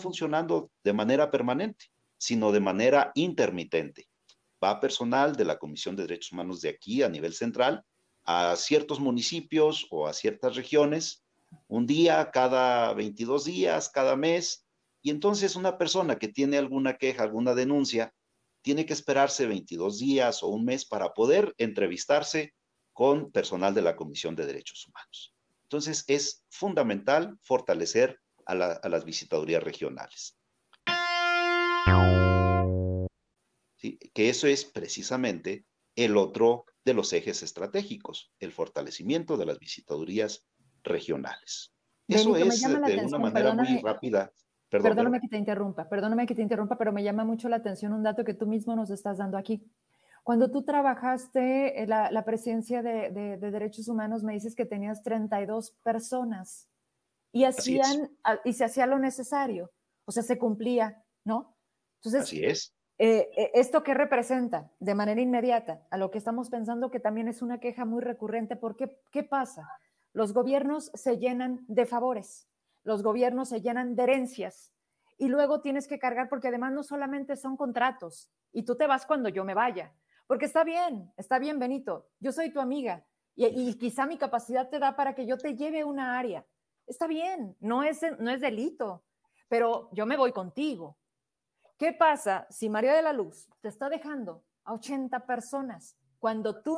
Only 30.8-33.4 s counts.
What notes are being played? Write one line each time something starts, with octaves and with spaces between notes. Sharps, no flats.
F4
F#2